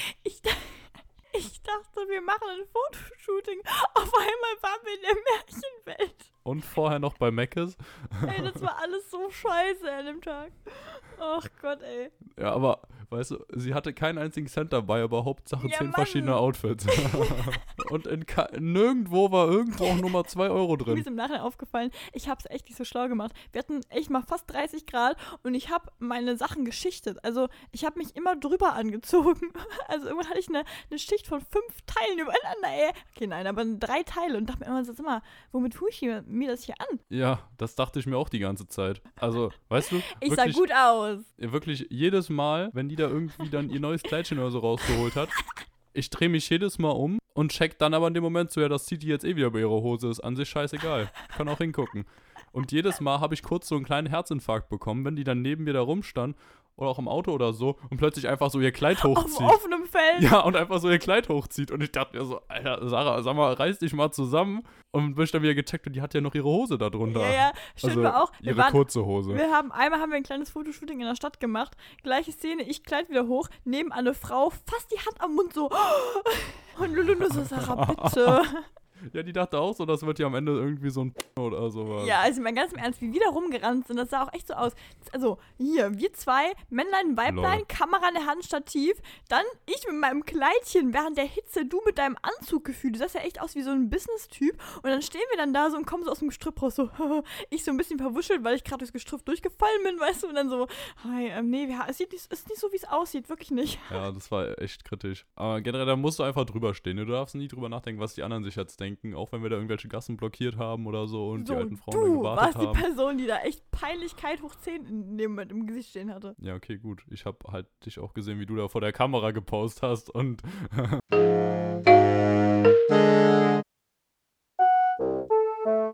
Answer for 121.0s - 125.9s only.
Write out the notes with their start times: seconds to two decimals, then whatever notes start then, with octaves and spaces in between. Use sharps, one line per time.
121.12 G#2 F3 G#4
121.87 G#2 F#4 F5
122.65 A#4
122.90 D3 G#3
124.60 F#5
125.00 C2
125.31 A4
125.66 A3